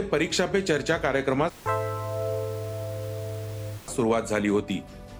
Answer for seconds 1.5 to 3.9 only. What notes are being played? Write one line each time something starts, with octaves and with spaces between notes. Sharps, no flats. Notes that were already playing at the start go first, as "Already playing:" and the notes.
G#2 A4 C5 E5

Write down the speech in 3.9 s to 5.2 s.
सुरुवात झाली होती.